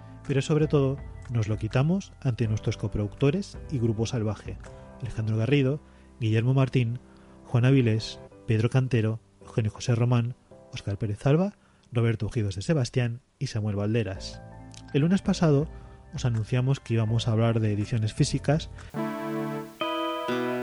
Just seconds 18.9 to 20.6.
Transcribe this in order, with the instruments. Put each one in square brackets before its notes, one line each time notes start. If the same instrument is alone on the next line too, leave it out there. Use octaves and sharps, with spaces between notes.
[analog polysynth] D3 A3 E4
[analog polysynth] E4 [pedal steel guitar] B4 D#5
[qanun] B2 D6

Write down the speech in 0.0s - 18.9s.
Pero sobre todo, nos lo quitamos ante nuestros coproductores y Grupo Salvaje, Alejandro Garrido, Guillermo Martín, Juan Avilés, Pedro Cantero, Eugenio José Román, Óscar Pérez Alba, Roberto Ujidos de Sebastián y Samuel Valderas. El lunes pasado os anunciamos que íbamos a hablar de ediciones físicas,